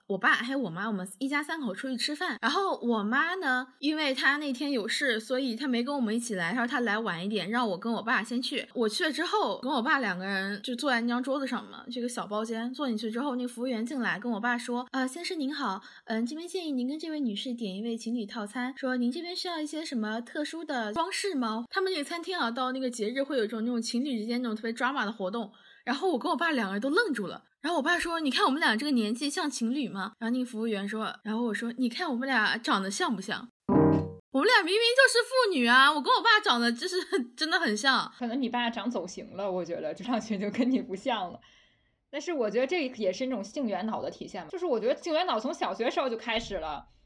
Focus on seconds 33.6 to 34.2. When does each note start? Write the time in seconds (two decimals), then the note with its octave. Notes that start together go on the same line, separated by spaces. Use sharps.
33.69 G3
33.72 F#2
33.75 D#3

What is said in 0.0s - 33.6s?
我爸还有我妈，我们一家三口出去吃饭。然后我妈呢，因为她那天有事，所以她没跟我们一起来。她说她来晚一点，让我跟我爸先去。我去了之后，跟我爸两个人就坐在那张桌子上嘛，这个小包间。坐进去之后，那个服务员进来跟我爸说：“呃，先生您好，嗯，这边建议您跟这位女士点一位情侣套餐。说您这边需要一些什么特殊的装饰吗？他们那个餐厅啊，到那个节日会有一种那种情侣之间那种特别 drama 的活动。然后我跟我爸两个人都愣住了。”然后我爸说：“你看我们俩这个年纪像情侣吗？”然后那个服务员说：“然后我说，你看我们俩长得像不像？